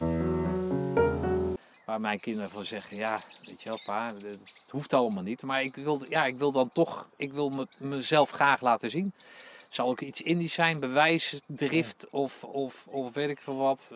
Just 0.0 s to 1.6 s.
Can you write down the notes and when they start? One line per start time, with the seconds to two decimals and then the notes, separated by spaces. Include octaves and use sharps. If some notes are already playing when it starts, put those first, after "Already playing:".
Already playing: E2
0.20 F#3
0.45 F#3
0.71 C#3
0.97 E1 A#4
1.23 F#3 F#4